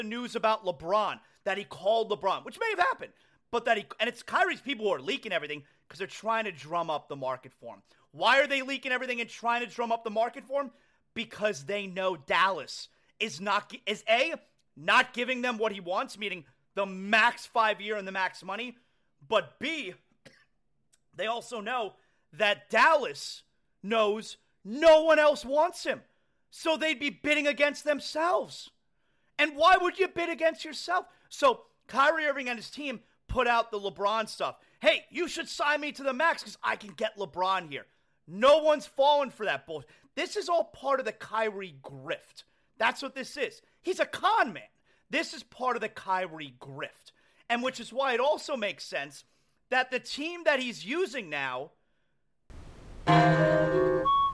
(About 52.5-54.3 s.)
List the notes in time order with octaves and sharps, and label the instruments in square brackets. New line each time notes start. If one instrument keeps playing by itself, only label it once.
[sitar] C3 D#3 E3 [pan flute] F5
[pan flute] D#5
F#4
C#6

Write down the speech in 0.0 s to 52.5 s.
the news about LeBron, that he called LeBron, which may have happened, but that he, and it's Kyrie's people who are leaking everything because they're trying to drum up the market for him. Why are they leaking everything and trying to drum up the market for him? Because they know Dallas is not, is A, not giving them what he wants, meaning the max five year and the max money, but B, they also know that Dallas knows no one else wants him. So they'd be bidding against themselves. And why would you bid against yourself? So Kyrie Irving and his team put out the LeBron stuff. Hey, you should sign me to the max because I can get LeBron here. No one's fallen for that bullshit. This is all part of the Kyrie grift. That's what this is. He's a con man. This is part of the Kyrie grift. And which is why it also makes sense that the team that he's using now,